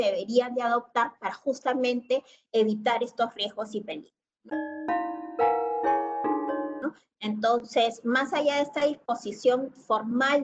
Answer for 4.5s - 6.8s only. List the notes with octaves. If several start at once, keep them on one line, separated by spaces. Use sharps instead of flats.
D#4 D5 D#5
C#4 E4 F#4 F5 B5
A#4 B4 F5 F#5 G#5 A#5
E4 G#4 C#5 D#5 G#5 C#6
D4 D#4 F4 F#4 G#4 A4
F#4 C#5 D#5